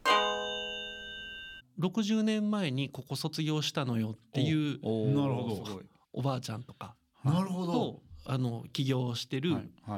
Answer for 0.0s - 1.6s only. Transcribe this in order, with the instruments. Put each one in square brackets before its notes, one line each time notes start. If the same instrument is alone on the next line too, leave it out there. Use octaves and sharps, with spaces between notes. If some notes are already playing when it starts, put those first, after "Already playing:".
[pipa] G#3 B3 C6 [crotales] G6 F7 F#7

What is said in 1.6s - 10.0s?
60年前にここ卒業したのよっていう なるほど。おばあちゃんとか。なるほど。あの起業してる